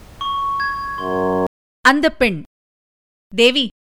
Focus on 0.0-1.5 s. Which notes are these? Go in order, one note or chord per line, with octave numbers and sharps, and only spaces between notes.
C#6
G#6
F#2 C6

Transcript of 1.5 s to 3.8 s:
அந்த பெண் தேவி